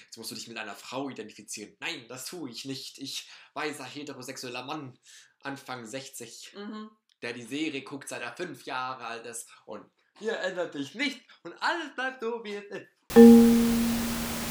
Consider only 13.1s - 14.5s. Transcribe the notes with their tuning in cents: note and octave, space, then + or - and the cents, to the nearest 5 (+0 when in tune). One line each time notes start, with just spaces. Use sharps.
A#3 +0 A#4 -10